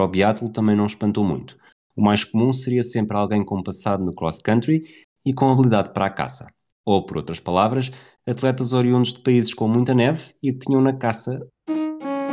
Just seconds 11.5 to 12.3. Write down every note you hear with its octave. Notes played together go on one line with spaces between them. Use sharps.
D#4
C#4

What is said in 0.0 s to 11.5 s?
o biatlo também não espantou muito. O mais comum seria sempre alguém com passado no cross-country e com habilidade para a caça. Ou, por outras palavras, atletas oriundos de países com muita neve e que tinham na caça